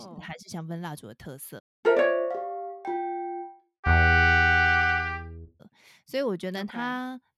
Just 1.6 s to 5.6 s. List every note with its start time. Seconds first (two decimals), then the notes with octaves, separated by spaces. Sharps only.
1.85 F4 A4 A#4 C5 E5
1.96 C#5 D5
2.31 G4 F5
2.85 F4 G5
3.86 E2 G4 F#5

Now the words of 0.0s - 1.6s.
还是香氛蜡烛的特色。